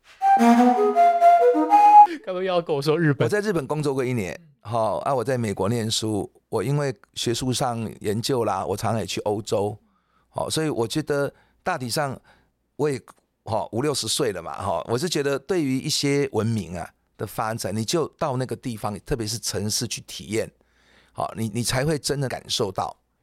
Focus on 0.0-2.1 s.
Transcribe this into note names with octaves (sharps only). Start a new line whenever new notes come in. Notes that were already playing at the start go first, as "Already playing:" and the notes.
G5
A#3
B3
G#4
F5
F5
B4
D#4
G#5